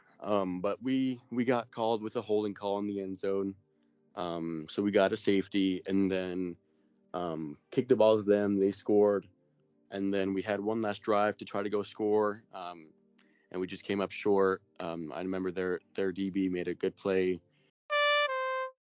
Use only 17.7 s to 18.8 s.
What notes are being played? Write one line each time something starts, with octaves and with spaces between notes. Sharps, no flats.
D5
C5